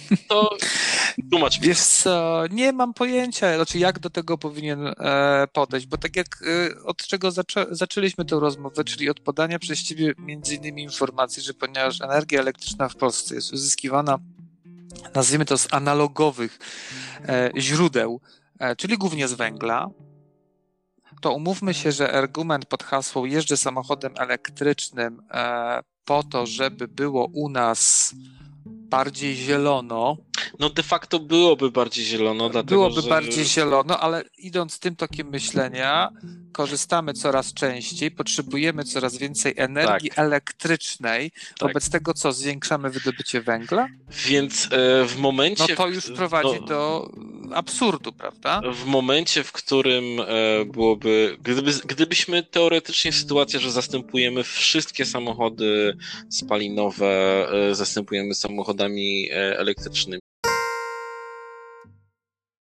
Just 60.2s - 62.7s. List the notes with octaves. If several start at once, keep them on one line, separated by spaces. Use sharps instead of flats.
A#4 C5